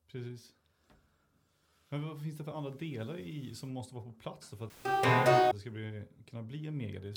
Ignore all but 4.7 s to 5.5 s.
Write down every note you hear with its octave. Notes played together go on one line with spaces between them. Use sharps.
G4
B2 E3 G#3 C4
D#4 F#4